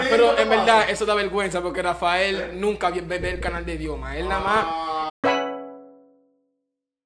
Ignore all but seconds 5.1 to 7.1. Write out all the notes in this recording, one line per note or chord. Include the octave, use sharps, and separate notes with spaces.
C#4 B4 E5 F#5 G#5 B5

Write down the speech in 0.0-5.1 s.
Pero, en verdad, eso da vergüenza porque Rafael nunca ve, el canal de idioma. Él nada más, ah.